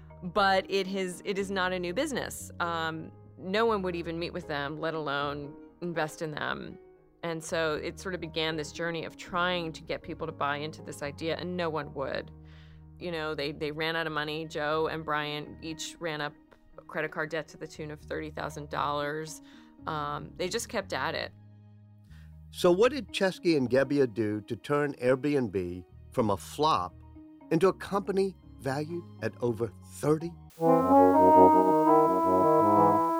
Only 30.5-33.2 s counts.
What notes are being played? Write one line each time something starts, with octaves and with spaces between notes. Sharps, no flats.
E3
C4
F#2
C#4
F#2
F#2 D#4
F#2
F#2
D#3
D#3 E4
F#2
F#2
D#3
G#2
E3
E3